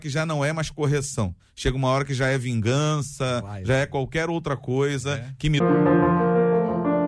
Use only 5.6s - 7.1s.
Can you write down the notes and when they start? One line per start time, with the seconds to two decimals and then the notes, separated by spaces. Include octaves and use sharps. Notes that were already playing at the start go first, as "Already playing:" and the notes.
Already playing: F3 A#3
5.69 D3
5.86 F3
6.02 F3
6.19 A#3
6.35 A#3
6.52 A3
6.68 F3
6.85 D4